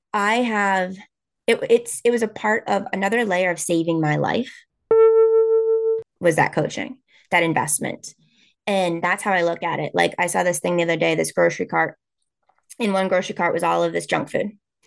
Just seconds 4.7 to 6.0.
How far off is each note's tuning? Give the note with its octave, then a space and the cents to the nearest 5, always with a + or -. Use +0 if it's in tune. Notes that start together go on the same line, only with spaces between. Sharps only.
A4 +30